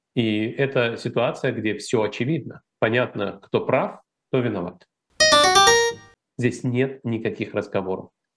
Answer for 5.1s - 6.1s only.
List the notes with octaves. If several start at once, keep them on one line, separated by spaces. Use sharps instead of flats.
D#5
D4
F#4
G4
A#4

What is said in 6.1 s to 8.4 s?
Здесь нет никаких разговоров.